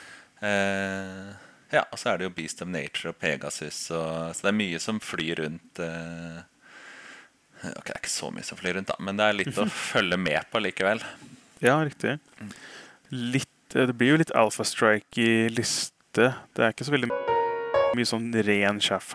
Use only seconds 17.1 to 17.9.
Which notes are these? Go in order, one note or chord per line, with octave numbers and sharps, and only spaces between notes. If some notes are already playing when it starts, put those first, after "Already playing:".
Already playing: C#4 B4 C#5
A#4
C#5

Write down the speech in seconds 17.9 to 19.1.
mye sånn ren sjef